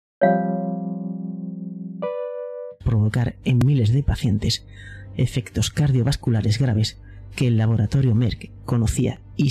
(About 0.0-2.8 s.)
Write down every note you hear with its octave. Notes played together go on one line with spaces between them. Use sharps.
F3 G3 C4 C#5 F5
B4 D5